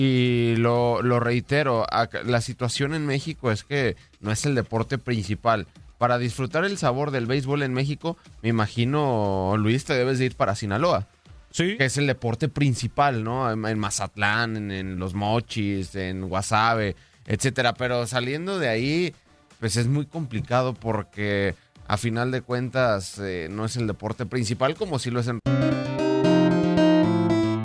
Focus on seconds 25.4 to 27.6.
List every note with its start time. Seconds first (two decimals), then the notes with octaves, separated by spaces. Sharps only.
25.46 C3 C#4
25.62 D#4
25.71 D4
25.85 C3
25.99 D#4
26.24 F3 D#4
26.51 D#4
26.63 F3
26.77 D#4
27.03 A2 E4
27.30 E4
27.43 A2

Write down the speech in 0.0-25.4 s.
Y lo, lo reitero, la situación en México es que no es el deporte principal. Para disfrutar el sabor del béisbol en México, me imagino, Luis, te debes de ir para Sinaloa. Que es el deporte principal, ¿no? En, en Mazatlán, en, en Los Mochis, en Guasave, etcétera. Pero saliendo de ahí, pues es muy complicado porque a final de cuentas eh, no es el deporte principal como si lo es en